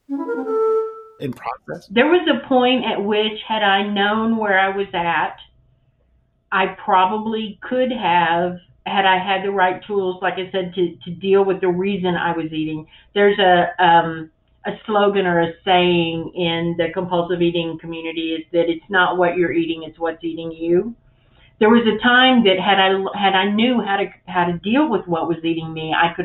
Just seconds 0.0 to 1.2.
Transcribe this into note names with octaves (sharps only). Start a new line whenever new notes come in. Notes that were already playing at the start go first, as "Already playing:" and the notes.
C#4
E4
A#4
C4
A4